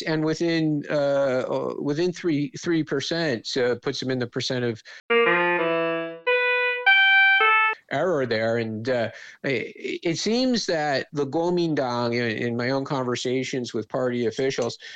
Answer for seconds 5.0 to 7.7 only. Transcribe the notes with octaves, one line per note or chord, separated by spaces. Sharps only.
A#3
F3
E3
B4
G5
A4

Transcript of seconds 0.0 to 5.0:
and within uh, uh within three three percent. Puts him in the percent of